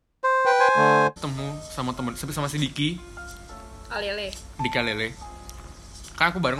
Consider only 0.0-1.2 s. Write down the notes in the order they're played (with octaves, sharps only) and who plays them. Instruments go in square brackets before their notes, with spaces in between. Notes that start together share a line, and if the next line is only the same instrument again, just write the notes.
[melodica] C5
[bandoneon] B4 G5
[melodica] C5 G#5
[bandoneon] D3 A3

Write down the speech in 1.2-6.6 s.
ketemu sama temen sama si Diki, Alele. Dika Lele. Kan aku bareng